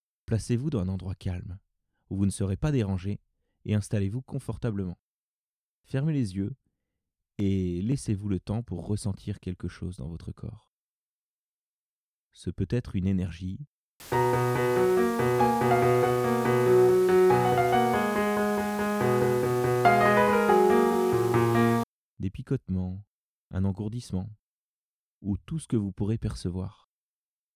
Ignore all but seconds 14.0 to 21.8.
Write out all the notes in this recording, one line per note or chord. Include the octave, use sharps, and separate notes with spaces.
B2 A#5
B2
B2
F#3
A#3
B2
A#3 G#5
B2
F5
B2
B2 F#5
A#3
B2
F#3
F#3
F#3
B2 G#5
F#5
B2
F5
A#3 F#5
G#3
G#3
G#3
G#3
G#3
B2
B2
B2
B2
G#3 F5
G#3 D#5
B4
G#3 A#4
F#3 G#4
A#3
F#3
A#2
A#2
A#3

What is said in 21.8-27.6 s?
des picotements, un engourdissement, ou tout ce que vous pourrez percevoir.